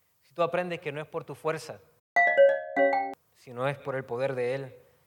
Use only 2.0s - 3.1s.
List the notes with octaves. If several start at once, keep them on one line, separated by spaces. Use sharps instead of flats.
F5
D#5
C#5
D#5
C#4 G4 C#5 F5
G5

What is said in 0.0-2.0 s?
si tú aprendes que no es por tu fuerza,